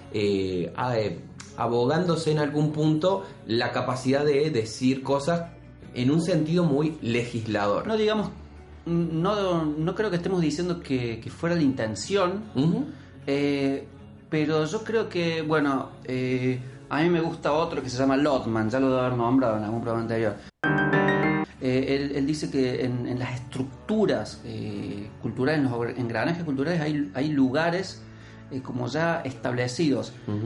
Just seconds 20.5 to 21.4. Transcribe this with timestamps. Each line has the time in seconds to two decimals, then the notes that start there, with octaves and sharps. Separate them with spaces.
20.64 D#2 D3 G3 G6
20.78 G6
20.93 D#2 D3 G3 A6
21.08 A#6
21.23 D#3 G3 C7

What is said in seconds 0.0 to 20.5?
eh, a- eh, abogándose en algún punto la capacidad de decir cosas en un sentido muy legislador. No digamos, no, no creo que estemos diciendo que, que fuera la intención, eh, pero yo creo que, bueno, eh, a mí me gusta otro que se llama Lotman, ya lo debo haber nombrado en algún programa anterior.